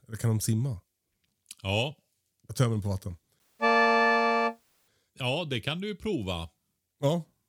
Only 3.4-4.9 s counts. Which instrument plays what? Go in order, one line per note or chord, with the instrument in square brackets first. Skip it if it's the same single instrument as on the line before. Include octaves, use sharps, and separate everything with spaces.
[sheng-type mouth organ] A#3 D5 A5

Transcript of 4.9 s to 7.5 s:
ja, det kan du ju prova. Ja.